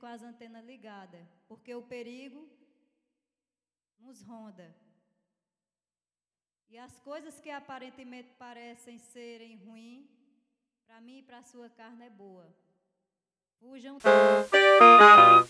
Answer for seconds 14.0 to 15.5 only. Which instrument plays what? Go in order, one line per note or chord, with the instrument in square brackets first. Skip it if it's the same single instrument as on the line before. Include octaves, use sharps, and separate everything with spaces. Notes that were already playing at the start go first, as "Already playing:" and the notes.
[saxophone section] G#3 A3 C5
G4 D5
[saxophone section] A#3 F4 [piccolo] D#6
[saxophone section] G#3
B2 G3 F4